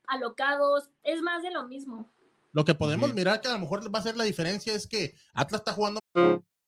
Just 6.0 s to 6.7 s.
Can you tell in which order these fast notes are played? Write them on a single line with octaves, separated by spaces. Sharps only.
F3 C#3 G#2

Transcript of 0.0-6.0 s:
alocados, es más de lo mismo. Lo que podemos mirar que a lo mejor va a ser la diferencia es que Atlas está jugando